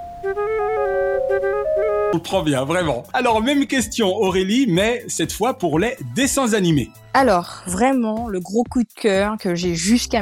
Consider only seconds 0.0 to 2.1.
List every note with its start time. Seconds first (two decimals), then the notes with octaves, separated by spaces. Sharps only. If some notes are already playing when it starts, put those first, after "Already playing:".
Already playing: F5
0.23 G4
0.36 G#4
0.47 A4
0.59 G#4 F#5
0.68 A4
0.76 G#4 C#5
0.85 G4
0.94 C#5
1.12 C5
1.29 G4 C#5
1.41 G4
1.53 G#4
1.64 D#5
1.76 G4
1.82 A4
1.89 G#4